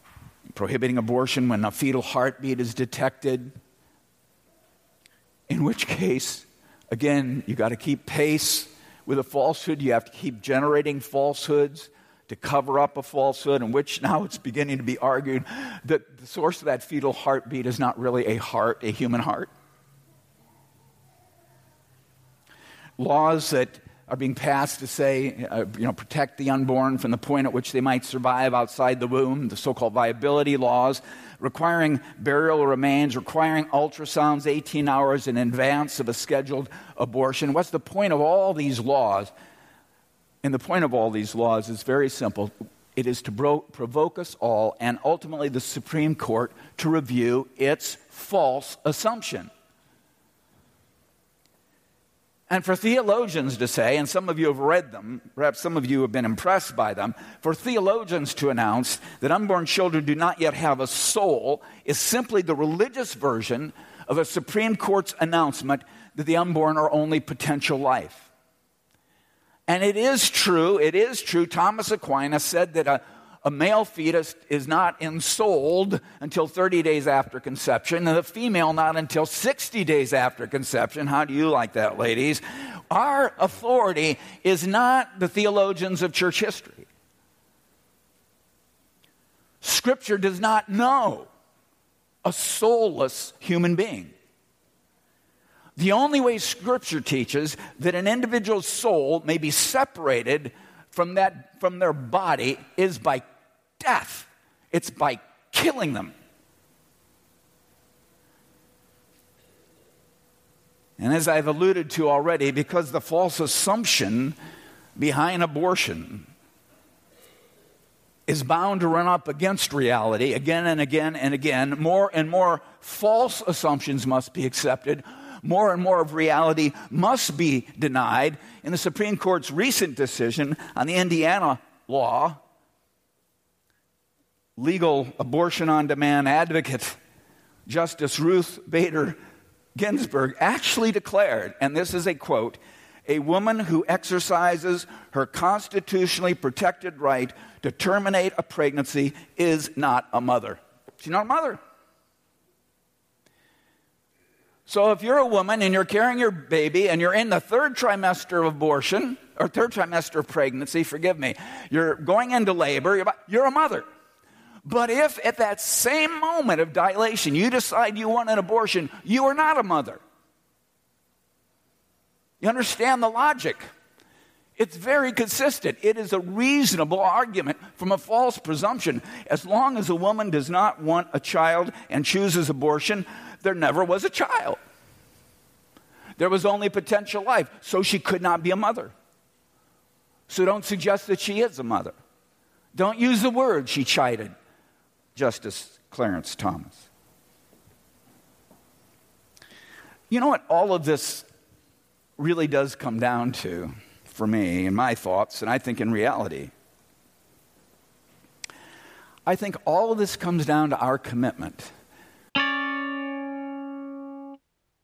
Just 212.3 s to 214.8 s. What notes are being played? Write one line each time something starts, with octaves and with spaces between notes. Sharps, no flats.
C#4 C#5 D5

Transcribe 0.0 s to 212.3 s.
prohibiting abortion when a fetal heartbeat is detected, in which case Again, you got to keep pace with a falsehood. You have to keep generating falsehoods to cover up a falsehood, in which now it's beginning to be argued that the source of that fetal heartbeat is not really a heart, a human heart. Laws that are being passed to say, uh, you know, protect the unborn from the point at which they might survive outside the womb, the so called viability laws, requiring burial remains, requiring ultrasounds 18 hours in advance of a scheduled abortion. What's the point of all these laws? And the point of all these laws is very simple. it is to bro- provoke us all and ultimately the Supreme Court to review its false assumption. And for theologians to say, and some of you have read them, perhaps some of you have been impressed by them, for theologians to announce that unborn children do not yet have a soul is simply the religious version of a Supreme Court's announcement that the unborn are only potential life. And it is true, it is true. Thomas Aquinas said that a, a male fetus is not ensouled until 30 days after conception, and the female not until 60 days after conception. How do you like that, ladies? Our authority is not the theologians of church history. Scripture does not know a soulless human being. The only way Scripture teaches that an individual's soul may be separated from, that, from their body is by death, it's by killing them. And as I've alluded to already, because the false assumption behind abortion is bound to run up against reality again and again and again, more and more false assumptions must be accepted more and more of reality must be denied. In the Supreme Court's recent decision on the Indiana law, legal abortion on demand advocate Justice Ruth Bader Ginsburg actually declared, and this is a quote, a woman who exercises her constitutionally protected right to terminate a pregnancy is not a mother. She's not a mother. So if you're a woman and you're carrying your baby and you're in the third trimester of abortion, or third trimester of pregnancy, forgive me, you're going into labor, you're a mother. But if at that same moment of dilation you decide you want an abortion, you are not a mother. You understand the logic? It's very consistent. It is a reasonable argument from a false presumption. As long as a woman does not want a child and chooses abortion, there never was a child. There was only potential life, so she could not be a mother. So don't suggest that she is a mother. Don't use the word, she chided Justice Clarence Thomas. You know what all of this really does come down to for me in my thoughts, and I think in reality? I think all of this comes down to our commitment